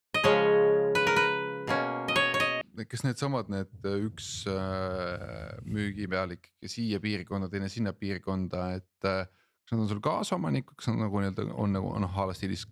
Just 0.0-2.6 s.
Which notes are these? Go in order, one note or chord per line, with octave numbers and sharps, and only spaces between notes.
D#5
C#3 F3 G#3 C#4 C#5
B4
A#4
B4
B2 A#3 C#4
D#5
C#5
C#5
D#5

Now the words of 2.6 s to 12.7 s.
kas needsamad need üks äh, müügipealik siia piirkonda, teine sinna piirkonda, et äh, kas nad on sul kaasomanikud, kas nad nagu nii-öelda on nagu noh a la stiilis